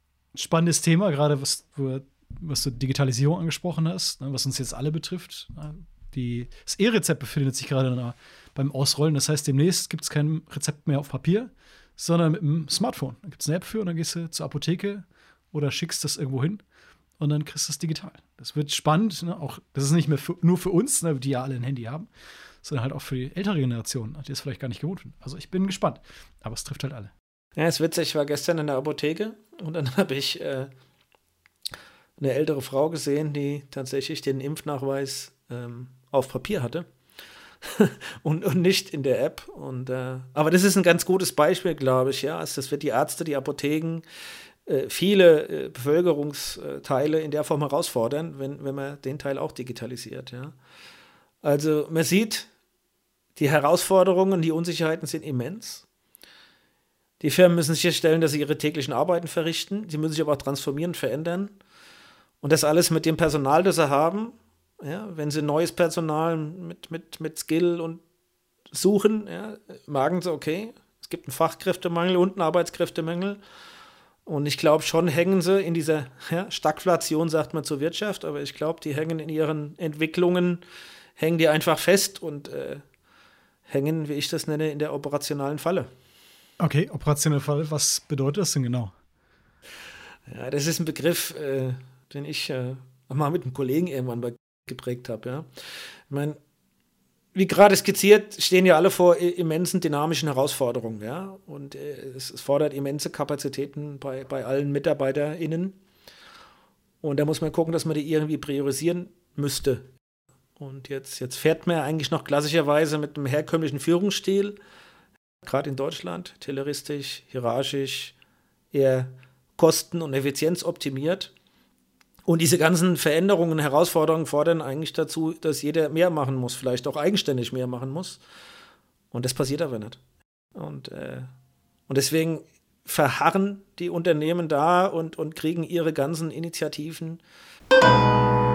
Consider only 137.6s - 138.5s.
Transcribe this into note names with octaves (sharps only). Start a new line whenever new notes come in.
C5
C2 B2 G#3 B3 D#4 B4